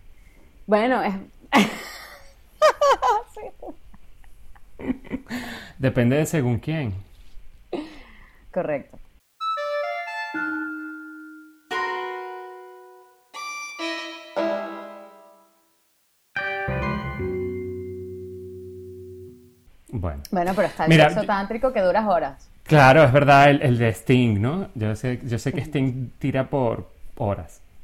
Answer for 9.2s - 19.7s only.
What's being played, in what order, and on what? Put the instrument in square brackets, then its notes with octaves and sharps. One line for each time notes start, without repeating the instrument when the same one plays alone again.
[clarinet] E6
D5
F5
A5
[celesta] D#4 F6 F#6
[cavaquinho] F#4 A#4 B4 C6
[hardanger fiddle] D6
E4 D#5
[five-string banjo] G3 G#3 E4
[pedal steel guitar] G4 D5 G5 [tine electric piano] G6
[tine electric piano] C2 [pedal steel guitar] F3 G4 B4
[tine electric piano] C#2 C6 C7
F#2 B3 F#4 C7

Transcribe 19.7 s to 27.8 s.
Bueno. Bueno, pero está el Mira, sexo tántrico que duras horas. Claro, es verdad, el, el, de Sting, ¿no? Yo sé, yo sé que Sting tira por, horas.